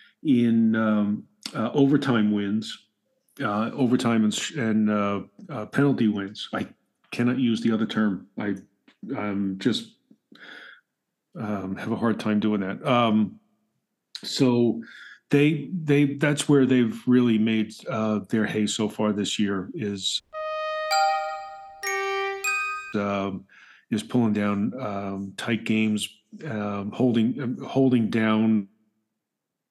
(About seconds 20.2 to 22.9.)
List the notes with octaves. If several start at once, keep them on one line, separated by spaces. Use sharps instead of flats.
D#5
G5 F6
G4 A#6 C#7
D#6 G6 D#7